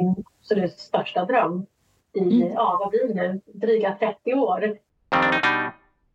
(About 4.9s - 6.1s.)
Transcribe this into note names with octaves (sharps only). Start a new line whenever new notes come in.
F2 D#3 G3 C4
D4
D#4
B2 G3 D4 D#4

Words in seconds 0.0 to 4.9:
min absolut största dröm i, mm. ja vad blir det nu, dryga 30 år.